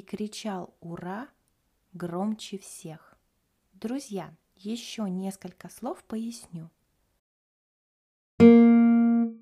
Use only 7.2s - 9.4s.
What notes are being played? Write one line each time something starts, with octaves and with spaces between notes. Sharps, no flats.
A#3